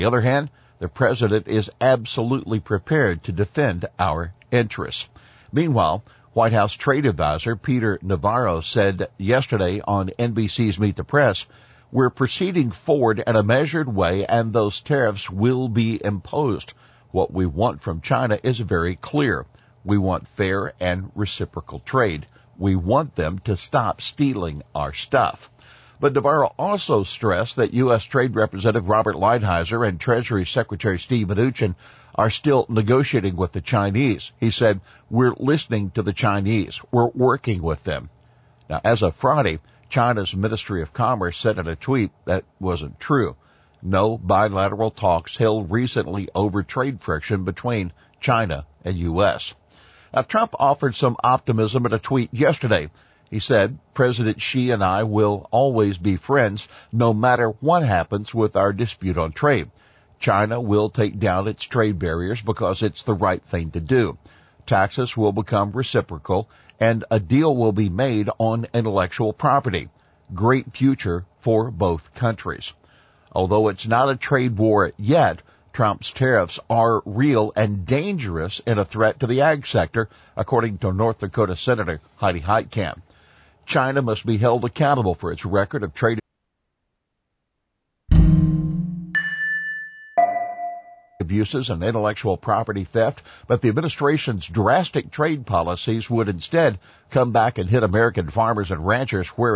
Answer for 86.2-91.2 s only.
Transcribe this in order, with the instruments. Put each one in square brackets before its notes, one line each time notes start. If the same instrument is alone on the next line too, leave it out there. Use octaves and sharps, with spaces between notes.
[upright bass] D#3 F3
[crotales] A6
[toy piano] F5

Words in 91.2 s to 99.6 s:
abuses and intellectual property theft, but the administration's drastic trade policies would instead come back and hit American farmers and ranchers where